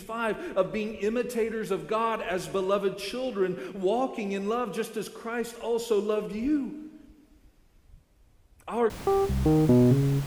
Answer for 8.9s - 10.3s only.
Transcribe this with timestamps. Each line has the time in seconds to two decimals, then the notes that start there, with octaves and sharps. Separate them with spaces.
9.07 G4
9.29 C2
9.46 D#3
9.69 B2
9.91 C#3